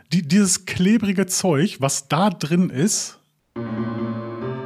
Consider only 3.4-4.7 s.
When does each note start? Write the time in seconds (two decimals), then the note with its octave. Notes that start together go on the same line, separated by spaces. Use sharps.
3.56 A#2
3.66 A2
3.77 A#2
3.88 A2
3.98 A#2
4.41 C3